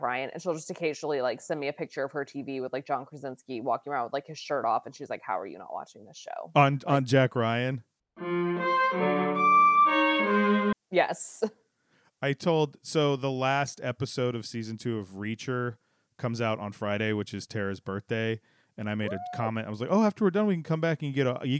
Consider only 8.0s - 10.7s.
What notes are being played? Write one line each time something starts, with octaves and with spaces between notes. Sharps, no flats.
F3
C5
D3 F#3
D6
D#4 C#5
G#3 C5